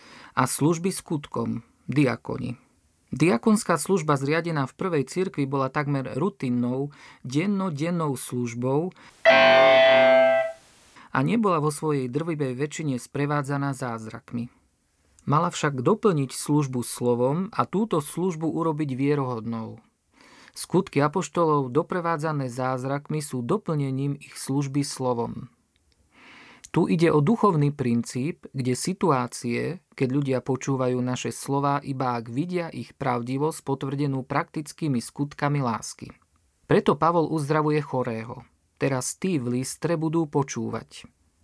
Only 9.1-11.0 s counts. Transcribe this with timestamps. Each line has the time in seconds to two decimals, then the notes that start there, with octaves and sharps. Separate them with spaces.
9.26 E5 G5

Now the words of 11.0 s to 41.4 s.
a nebola vo svojej drvivej väčšine sprevádzaná zázrakmi. Mala však doplniť službu slovom a túto službu urobiť vierohodnou– Skutky apoštolov doprevádzané zázrakmi sú doplnením ich služby slovom. Tu ide o duchovný princíp, kde situácie, keď ľudia počúvajú naše slova, iba ak vidia ich pravdivosť potvrdenú praktickými skutkami lásky. Preto Pavol uzdravuje chorého. Teraz tí v listre budú počúvať.